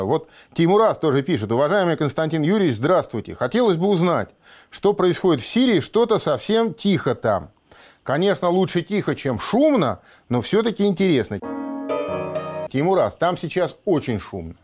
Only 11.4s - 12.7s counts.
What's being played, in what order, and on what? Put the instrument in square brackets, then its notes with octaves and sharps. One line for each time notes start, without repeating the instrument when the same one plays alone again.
[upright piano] A#3 C#4 D#4
[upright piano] D4 A4 B4 [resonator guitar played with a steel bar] D5 D#5
[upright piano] F#2 D#3 C#5
[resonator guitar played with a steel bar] D#5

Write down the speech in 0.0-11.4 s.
Вот Тимурас тоже пишет. Уважаемый Константин Юрьевич, здравствуйте. Хотелось бы узнать, что происходит в Сирии, что-то совсем тихо там. Конечно, лучше тихо, чем шумно, но все-таки интересно.